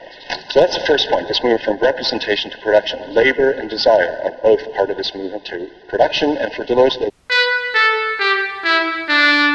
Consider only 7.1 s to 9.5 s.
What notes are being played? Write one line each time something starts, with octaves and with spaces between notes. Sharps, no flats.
B4
A4
G4
E4
D4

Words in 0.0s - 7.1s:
So that's the first point, this movement from representation to production. Labor and desire are both part of this movement to production, and for Deleuze, they're